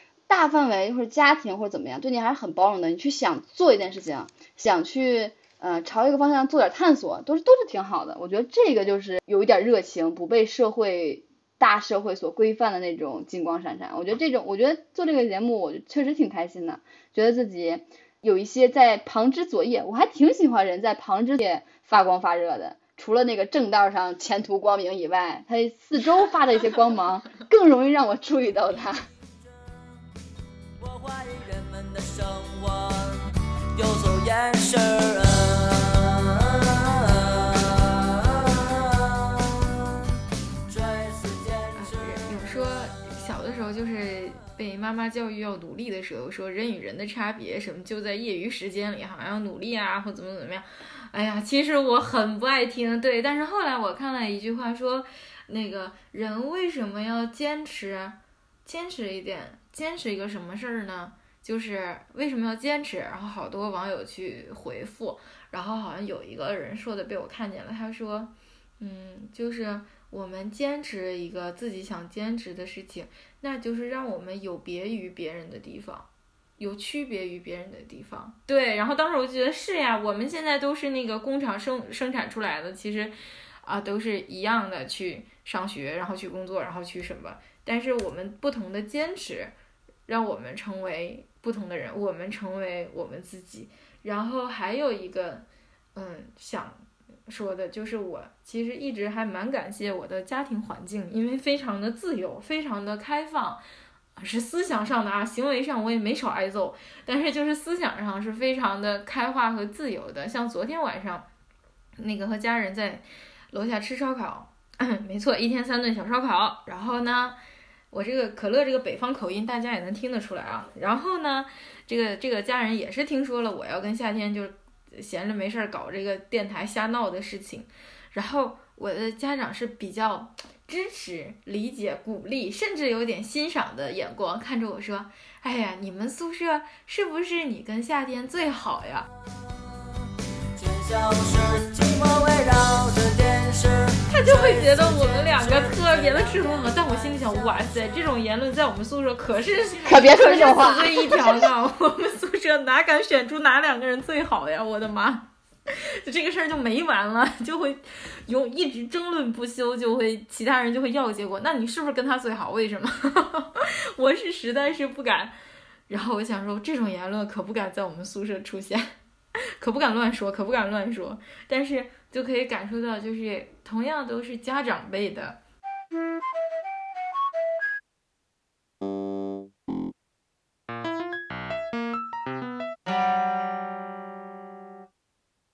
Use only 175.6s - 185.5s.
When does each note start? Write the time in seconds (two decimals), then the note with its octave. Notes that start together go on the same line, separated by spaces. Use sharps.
175.63 G5
175.91 E4
176.21 C6
176.33 E5
176.50 E5
176.63 G5
176.94 F#5
177.13 C#6
177.33 E5
177.60 G#6
178.81 G2
179.68 F1
180.69 A#2
180.84 E4
181.00 F4
181.13 G#6
181.30 B1
181.50 E5
181.73 A#3
181.94 E6
182.13 A#5
182.26 C3
182.42 B3
182.60 E5
182.86 F#3 G3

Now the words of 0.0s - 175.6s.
大范围或者家庭或者怎么样，对你还是很包容的。你去想做一件事情，想去呃朝一个方向做点探索，都是都是挺好的。我觉得这个就是有一点热情，不被社会大社会所规范的那种金光闪闪。我觉得这种，我觉得做这个节目，我确实挺开心的，觉得自己。有一些在旁支作业，我还挺喜欢人在旁枝叶发光发热的。除了那个正道上前途光明以外，他四周发的一些光芒， 更容易让我注意到他。有被妈妈教育要努力的时候，说人与人的差别什么就在业余时间里好像，要努力啊或怎么怎么样。哎呀，其实我很不爱听，对。但是后来我看了一句话说，那个人为什么要坚持，坚持一点，坚持一个什么事儿呢？就是为什么要坚持？然后好多网友去回复，然后好像有一个人说的被我看见了，他说，嗯，就是。我们坚持一个自己想坚持的事情，那就是让我们有别于别人的地方，有区别于别人的地方。对，然后当时我就觉得是呀，我们现在都是那个工厂生生产出来的，其实啊都是一样的，去上学，然后去工作，然后去什么。但是我们不同的坚持，让我们成为不同的人，我们成为我们自己。然后还有一个，嗯，想。说的就是我，其实一直还蛮感谢我的家庭环境，因为非常的自由，非常的开放，是思想上的啊，行为上我也没少挨揍，但是就是思想上是非常的开化和自由的。像昨天晚上，那个和家人在楼下吃烧烤，没错，一天三顿小烧烤。然后呢，我这个可乐这个北方口音大家也能听得出来啊。然后呢，这个这个家人也是听说了我要跟夏天就。闲着没事儿搞这个电台瞎闹的事情，然后我的家长是比较支持、理解、鼓励，甚至有点欣赏的眼光看着我说：“哎呀，你们宿舍是不是你跟夏天最好呀？”觉得我们两个特别的赤裸裸，但我心里想，哇塞，这种言论在我们宿舍可是 可别说这种话，死罪一条呢。我们宿舍哪敢选出哪两个人最好呀？我的妈，就这个事儿就没完了，就会有一直争论不休，就会其他人就会要结果。那你是不是跟他最好？为什么？我是实在是不敢。然后我想说，这种言论可不敢在我们宿舍出现。可不敢乱说，可不敢乱说，但是就可以感受到，就是同样都是家长辈的、